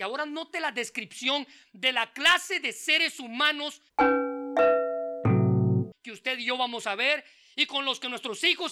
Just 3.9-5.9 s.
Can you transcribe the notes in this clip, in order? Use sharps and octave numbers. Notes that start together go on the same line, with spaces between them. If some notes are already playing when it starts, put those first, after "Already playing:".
C#4 B4 G#5
B4 E5
A2 C3 F#3 A4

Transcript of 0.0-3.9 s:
y ahora note la descripción de la clase de seres humanos